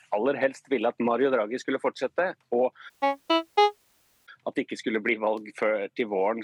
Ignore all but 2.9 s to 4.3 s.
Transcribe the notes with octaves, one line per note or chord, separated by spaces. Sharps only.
C#4
E4
G#4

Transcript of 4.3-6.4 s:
at det ikke skulle bli valg før til våren.